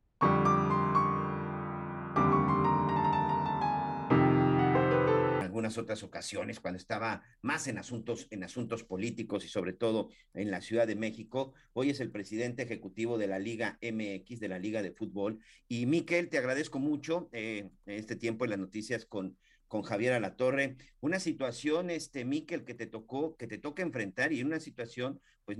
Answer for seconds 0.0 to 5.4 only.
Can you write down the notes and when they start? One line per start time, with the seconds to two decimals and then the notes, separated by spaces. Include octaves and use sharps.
0.21 F2 D3 G3 C#6
0.45 D6
0.70 C6
0.95 C#6
2.16 F1 D#2 D3 G3 D6
2.32 C#6
2.48 C6
2.64 A#5
2.89 A#5
2.96 A5
3.04 A#5
3.13 A5
3.29 A#5
3.46 A5
3.61 G#5
4.10 F2 C3 D#3
4.59 F#5
4.75 C5
4.91 B4
5.07 A4